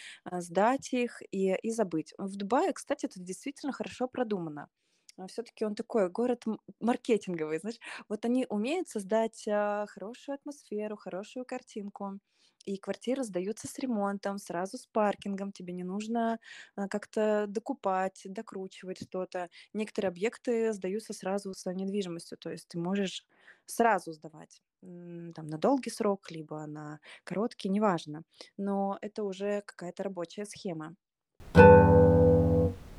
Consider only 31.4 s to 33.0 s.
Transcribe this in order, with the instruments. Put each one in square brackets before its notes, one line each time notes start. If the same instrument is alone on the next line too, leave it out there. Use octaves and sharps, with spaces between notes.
[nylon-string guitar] E2 G2 B4 A5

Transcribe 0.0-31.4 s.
а, сдать их и, и забыть. В Дубае, кстати, это действительно хорошо продумано. А, все-таки он такой город маркетинговый, знаешь, вот они умеют создать а, хорошую атмосферу, хорошую картинку, и квартиры сдаются с ремонтом, сразу с паркингом, тебе не нужно а, как-то докупать, докручивать что-то. Некоторые объекты сдаются сразу с недвижимостью, то есть ты можешь сразу сдавать там, на долгий срок, либо на короткий, неважно. Но это уже какая-то рабочая схема.